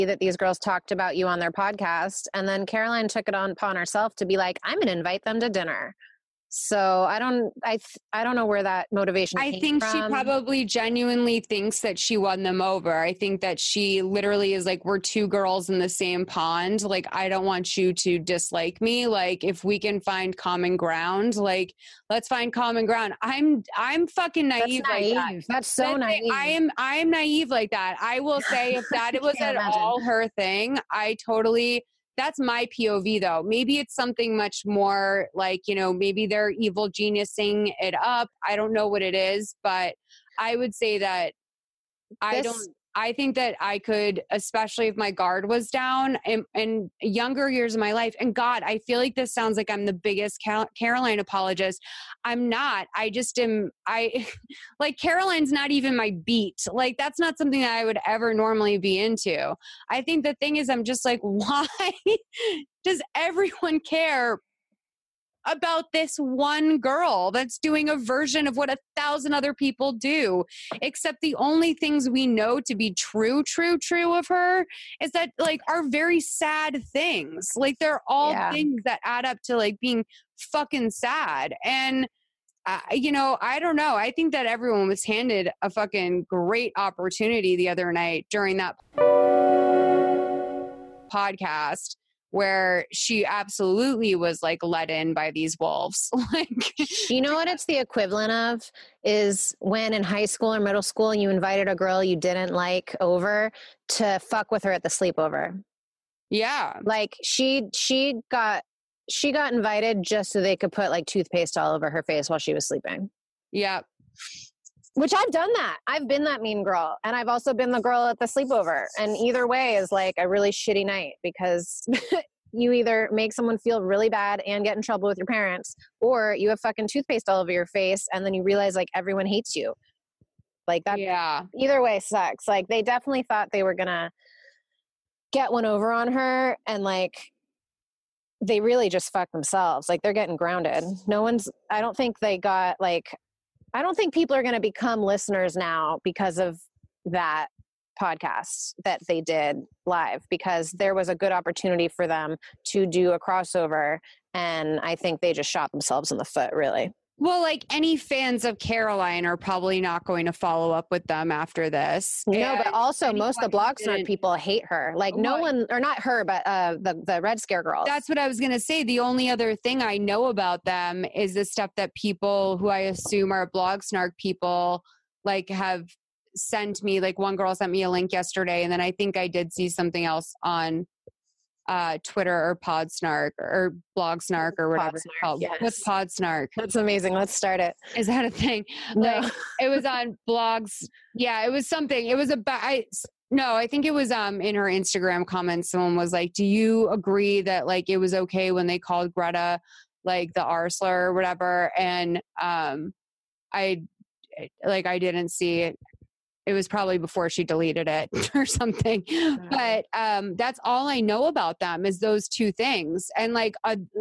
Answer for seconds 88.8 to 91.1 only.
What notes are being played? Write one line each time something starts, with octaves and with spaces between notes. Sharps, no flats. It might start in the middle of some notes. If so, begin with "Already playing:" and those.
C#4 F#4 B4 D5